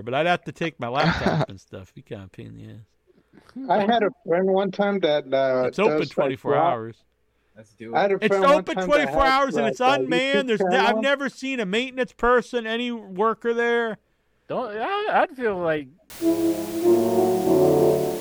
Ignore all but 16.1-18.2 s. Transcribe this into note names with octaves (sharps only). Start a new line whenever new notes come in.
G#2 F3 G#3 E4
E4
A2 F#3 A#3 D#4 F4
E4 F#4
F2 D3 F#3 A3 E4 F#4
F4 G4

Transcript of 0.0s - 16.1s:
But I'd have to take my laptop and stuff. You kind of pain in the ass. I had a friend one time that uh, It's open does, like, 24 vlog- hours. Let's do I had a It's open 24 hours and it's a unmanned. There's I've channel. never seen a maintenance person, any worker there. Don't I, I'd feel like